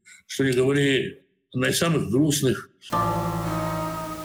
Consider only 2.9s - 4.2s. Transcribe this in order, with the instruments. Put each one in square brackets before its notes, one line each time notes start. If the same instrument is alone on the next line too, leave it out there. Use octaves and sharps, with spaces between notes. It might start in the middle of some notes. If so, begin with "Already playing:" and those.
[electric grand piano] A1 [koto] F3 [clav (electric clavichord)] D5
[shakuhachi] D#4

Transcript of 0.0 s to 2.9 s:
что не говори, одна из самых грустных